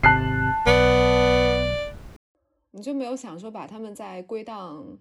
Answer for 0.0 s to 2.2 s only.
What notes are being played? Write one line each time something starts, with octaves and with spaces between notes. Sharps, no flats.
G#1 C3 A5 F#6 C7
B1 B3 D5